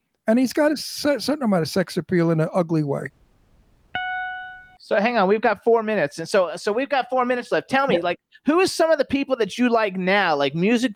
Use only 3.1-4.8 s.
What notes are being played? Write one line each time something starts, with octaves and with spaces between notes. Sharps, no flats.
F#5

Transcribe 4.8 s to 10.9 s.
So hang on, we've got four minutes, and so so we've got four minutes left. Tell me, like, who is some of the people that you like now, like music